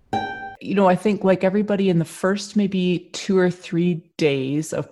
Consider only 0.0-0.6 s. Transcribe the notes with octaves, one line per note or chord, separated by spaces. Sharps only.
G5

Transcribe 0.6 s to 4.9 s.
You know, I think like everybody in the first maybe two or three days of